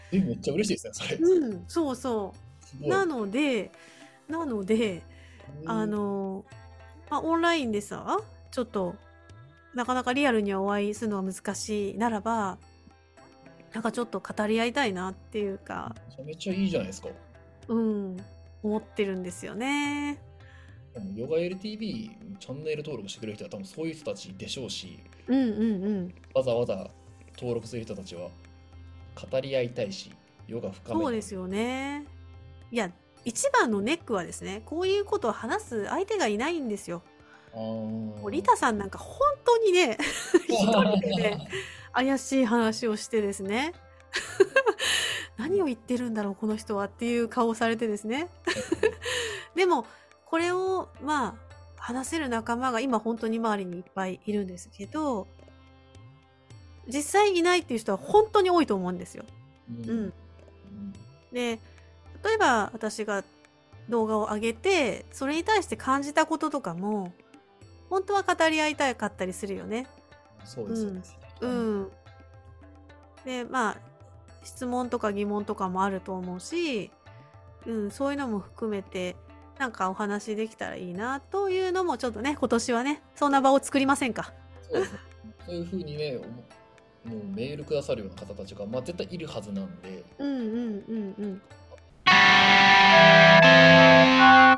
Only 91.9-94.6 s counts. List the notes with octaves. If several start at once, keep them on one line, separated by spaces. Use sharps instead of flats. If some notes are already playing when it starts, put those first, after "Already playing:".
G3 F#4
E3 E5 G#6
C4 A5
G5 C#6 F#6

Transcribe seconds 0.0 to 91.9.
え、めっちゃ嬉しいですね、それ。うん。そうそう。なので、なので、あ、の、まあ、オンラインでさ、ちょっと、なかなかリアルにはお会いするのが難しいならば、なんかちょっと語り合いたいなっていうか、めちゃめちゃいいじゃないですか。うん、思ってるんですよね。ヨガ LTV チャンネル登録してくれる人は多分そういう人たちでしょうし、うんうんうん。わざわざ登録する人たちは語り合いたいし、ヨガ深めそうですよね。いや、一番のネックはですね、こういうことを話す相手がいないんですよ。あーもうリタさんなんか本当にね、一人でね、怪しい話をしてですね。何を言ってるんだろう、この人はっていう顔をされてですね。でも、これを、まあ、話せる仲間が今本当に周りにいっぱいいるんですけど、実際いないっていう人は本当に多いと思うんですよ。うんうん。うんで、例えば私が動画を上げて、それに対して感じたこととかも、本当は語り合いたかったりするよね。そうですよね。うん。で、まあ、質問とか疑問とかもあると思うし、うん、そういうのも含めて、なんかお話できたらいいな、というのもちょっとね、今年はね、そんな場を作りませんか？そう。そういうふうにね、思もうメールくださるような方たちが、まあ、絶対いるはずなんで、うんうんうんうん。